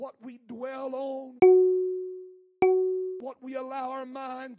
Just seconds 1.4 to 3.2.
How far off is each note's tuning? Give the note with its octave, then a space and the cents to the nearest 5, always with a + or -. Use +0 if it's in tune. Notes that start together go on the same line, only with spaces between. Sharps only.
F#4 -5
F#4 +10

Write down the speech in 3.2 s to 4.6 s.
what we allow our mind